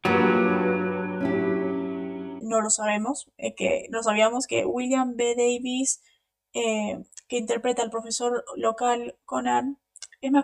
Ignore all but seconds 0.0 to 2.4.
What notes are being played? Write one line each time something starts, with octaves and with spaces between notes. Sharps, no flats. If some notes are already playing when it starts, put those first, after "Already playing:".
G2 F#3 A#3 F4 G4
C#4 E4 G4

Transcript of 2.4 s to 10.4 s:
no lo sabemos, eh, que no sabíamos que William B. Davis, eh, que interpreta al profesor local Conan, es más